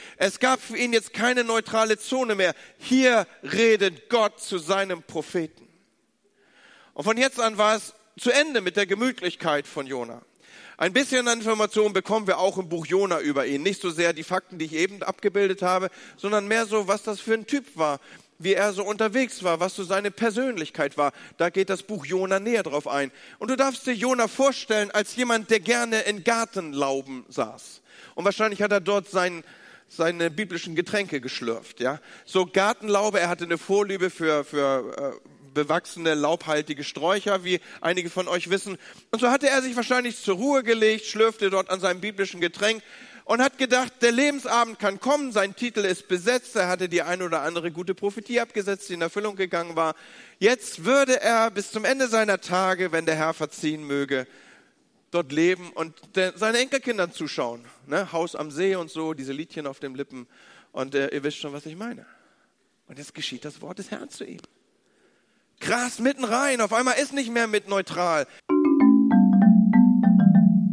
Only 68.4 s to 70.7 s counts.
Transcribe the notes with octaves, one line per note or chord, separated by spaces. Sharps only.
D4 F#4
C#4 E4
A3 C#4
G3 B3
G3
F#3 A3
G3 B3
F#3 A3
E3 G3
F#3 A3